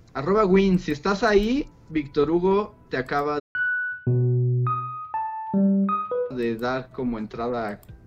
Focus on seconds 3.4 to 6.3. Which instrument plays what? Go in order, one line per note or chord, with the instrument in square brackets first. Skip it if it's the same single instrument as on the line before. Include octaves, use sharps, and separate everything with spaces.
[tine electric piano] F#6
B2
D#6
A5
G3
D#6
B4